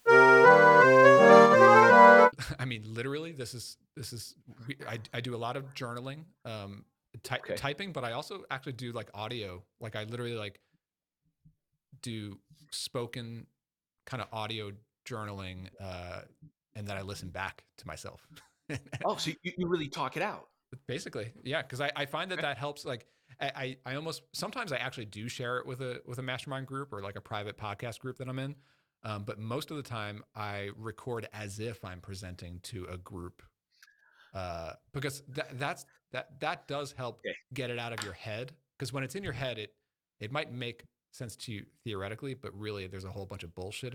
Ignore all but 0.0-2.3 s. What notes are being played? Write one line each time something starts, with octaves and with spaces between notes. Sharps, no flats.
C3 A#4
D#3 G3 A#3 B4
C3 C5
C#5
D#3 G3 A#3
D5
A#2 C5
G4
G#4
A4
A#4
G3 A#3 B4
A4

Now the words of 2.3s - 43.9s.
i mean literally this is this is I, I do a lot of journaling um ty- okay. typing, but I also actually do like audio. Like I literally like do spoken kind of audio journaling, uh, and then I listen back to myself. oh, so you, you really talk it out? Basically, yeah, because I, I find that that helps. Like I, I almost sometimes I actually do share it with a with a mastermind group or like a private podcast group that I'm in. Um, but most of the time, I record as if I'm presenting to a group uh, because that that's that that does help okay. get it out of your head. Because when it's in your head, it it might make sense to you theoretically, but really there's a whole bunch of bullshit